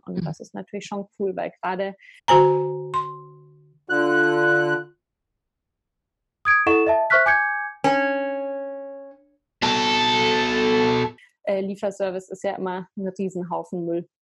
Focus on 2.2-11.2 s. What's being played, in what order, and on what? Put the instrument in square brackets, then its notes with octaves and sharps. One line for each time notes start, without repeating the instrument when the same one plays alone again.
[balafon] D3 F#4 C5 G#5 A#5
C6
[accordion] D3 F#6 [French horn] F4
[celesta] D#6 G#6 D7
E4 A4 D#5 F#5 C#6 E7
D#5 E5 A5
C5 E5 C#6 F6 F#6 B6
G#5 D6 G6 G#6 C#7
[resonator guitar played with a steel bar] C#4
[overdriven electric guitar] B2 A4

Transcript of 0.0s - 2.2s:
Und mhm. das ist natürlich schon cool, weil gerade